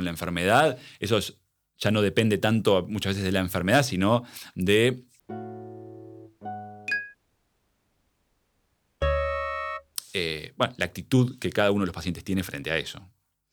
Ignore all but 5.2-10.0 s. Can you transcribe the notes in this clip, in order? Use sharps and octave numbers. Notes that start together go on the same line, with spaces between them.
A2 F#4 F5
G#2 F#5
G#6 D#7
D2 C#5 D#5 C#6 E6